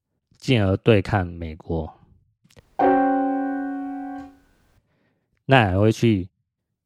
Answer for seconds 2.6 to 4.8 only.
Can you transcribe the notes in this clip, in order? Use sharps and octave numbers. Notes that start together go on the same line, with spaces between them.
C#4 F#4 C5 F#5 G5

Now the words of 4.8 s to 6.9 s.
那还会去